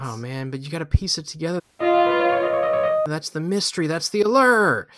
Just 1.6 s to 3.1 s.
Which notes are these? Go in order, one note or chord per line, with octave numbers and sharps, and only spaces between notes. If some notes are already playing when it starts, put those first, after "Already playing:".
F4 D#5
F5
B4
C#5
C#5
D#5
C#5
D#5
C#5
D#5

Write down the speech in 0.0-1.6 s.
Oh man, but you got to piece it together.